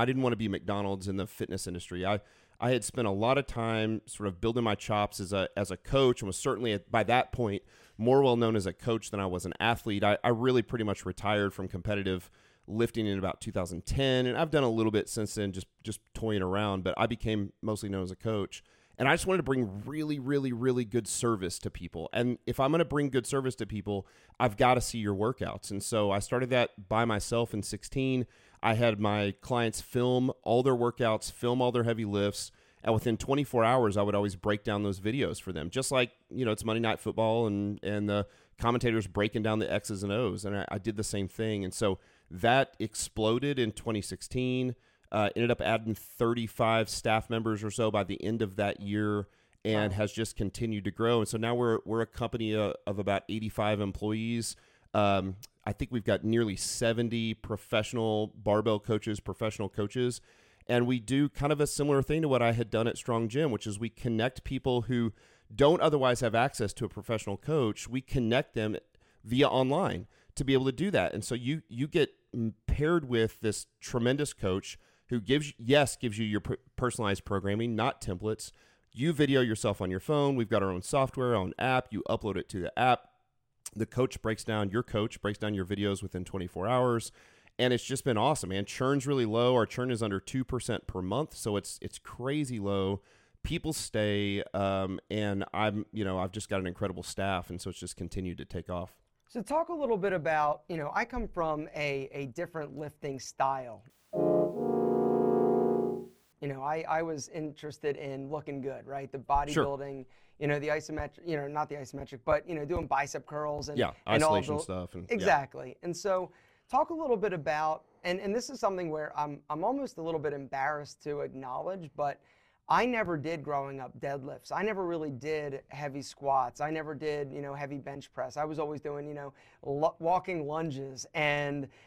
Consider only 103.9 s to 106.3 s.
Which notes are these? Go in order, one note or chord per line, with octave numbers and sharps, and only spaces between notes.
E2 D3 F3 G#3 D#5
F2 D3 A#3 B3 F#4 G#4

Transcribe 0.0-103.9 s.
I didn't want to be McDonald's in the fitness industry. I I had spent a lot of time sort of building my chops as a as a coach and was certainly by that point more well known as a coach than I was an athlete. I, I really pretty much retired from competitive lifting in about 2010 and I've done a little bit since then just just toying around, but I became mostly known as a coach. And I just wanted to bring really, really, really good service to people. And if I'm going to bring good service to people, I've got to see your workouts. And so I started that by myself in 16. I had my clients film all their workouts, film all their heavy lifts. And within 24 hours, I would always break down those videos for them, just like you know it's Monday Night Football and and the commentators breaking down the X's and O's, and I, I did the same thing. And so that exploded in 2016. Uh, ended up adding 35 staff members or so by the end of that year, and wow. has just continued to grow. And so now we're we're a company of, of about 85 employees. Um, I think we've got nearly 70 professional barbell coaches, professional coaches. And we do kind of a similar thing to what I had done at Strong Gym, which is we connect people who don't otherwise have access to a professional coach. We connect them via online to be able to do that. And so you you get paired with this tremendous coach who gives yes gives you your personalized programming, not templates. You video yourself on your phone. We've got our own software, our own app. You upload it to the app the coach breaks down your coach breaks down your videos within 24 hours and it's just been awesome man churn's really low our churn is under 2% per month so it's it's crazy low people stay um, and i'm you know i've just got an incredible staff and so it's just continued to take off so talk a little bit about, you know, I come from a, a different lifting style.